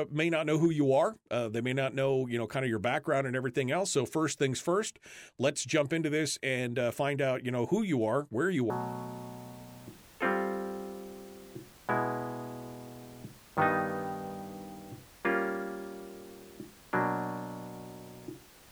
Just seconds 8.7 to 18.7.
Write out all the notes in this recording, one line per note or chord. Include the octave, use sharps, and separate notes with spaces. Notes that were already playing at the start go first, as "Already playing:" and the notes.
Already playing: B2 F#3 A3
G3 C4 F4 A4
B2 G#3 B3 E4
G2 D#3 G3 B3 D#4
G3 A#3 C#4 F4 A#4
B2 F#3 A#3 D4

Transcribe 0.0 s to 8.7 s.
may not know who you are. Uh, they may not know, you know, kind of your background and everything else. So first things first, let's jump into this and uh, find out, you know, who you are, where you